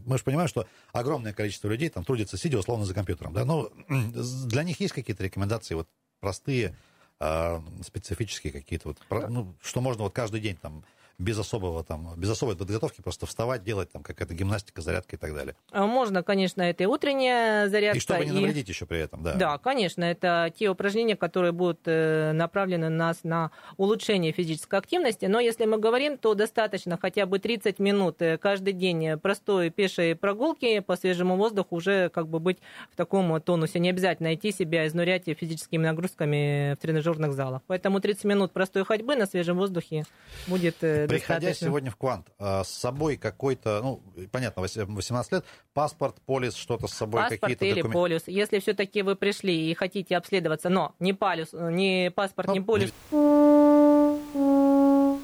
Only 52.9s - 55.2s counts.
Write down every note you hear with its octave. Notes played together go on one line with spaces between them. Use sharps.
D4
C#4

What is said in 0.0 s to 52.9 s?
Мы же понимаем, что огромное количество людей там трудится, сидя условно за компьютером. Да? Но для них есть какие-то рекомендации вот простые, э, специфические какие-то, вот, ну, что можно вот каждый день там без особого там, без особой подготовки просто вставать, делать там какая-то гимнастика, зарядка и так далее. А можно, конечно, это и утренняя зарядка. И чтобы не навредить и... еще при этом, да. Да, конечно, это те упражнения, которые будут э, направлены нас на улучшение физической активности, но если мы говорим, то достаточно хотя бы 30 минут э, каждый день простой пешей прогулки по свежему воздуху уже как бы быть в таком тонусе. Не обязательно идти себя изнурять физическими нагрузками в тренажерных залах. Поэтому 30 минут простой ходьбы на свежем воздухе будет э, Приходя достаточно. сегодня в Квант, а, с собой какой-то, ну, понятно, 18 лет, паспорт, полис, что-то с собой, паспорт какие-то или документы? полис. Если все-таки вы пришли и хотите обследоваться, но ни, полис, ни паспорт, ну, ни полис